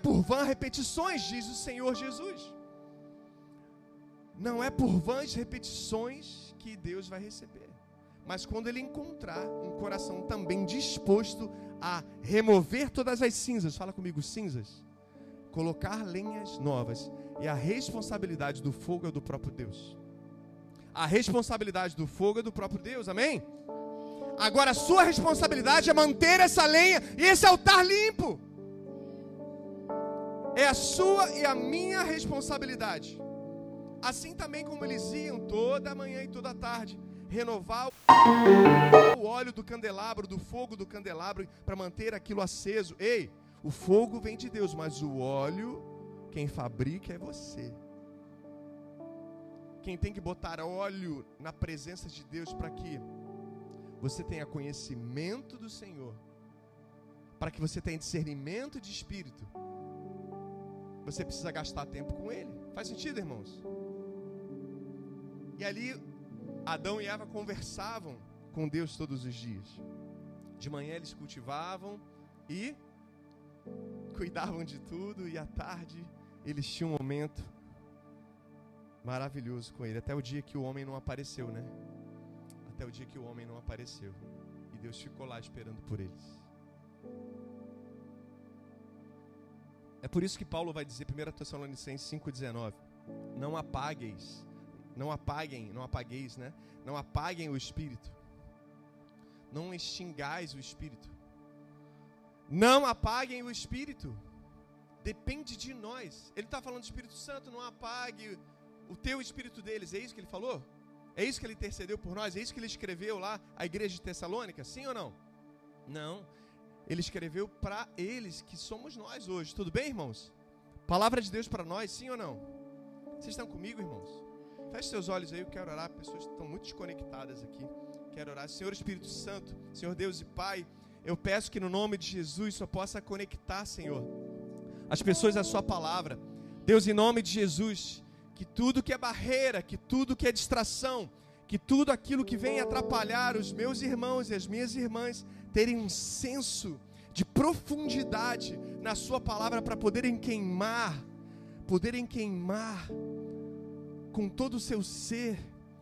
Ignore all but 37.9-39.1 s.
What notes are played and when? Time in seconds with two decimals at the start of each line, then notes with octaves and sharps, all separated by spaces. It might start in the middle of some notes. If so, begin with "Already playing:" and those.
38.09 A#5 C6
38.25 A#3
38.45 G3
38.65 D3
38.92 A4 D#5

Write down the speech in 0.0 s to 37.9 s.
por vã repetições, diz o Senhor Jesus. Não é por vãs repetições que Deus vai receber. Mas quando ele encontrar um coração também disposto a remover todas as cinzas, fala comigo, cinzas colocar lenhas novas. E a responsabilidade do fogo é do próprio Deus. A responsabilidade do fogo é do próprio Deus, amém? Agora a sua responsabilidade é manter essa lenha e esse altar limpo. É a sua e a minha responsabilidade. Assim também como eles iam toda manhã e toda tarde renovar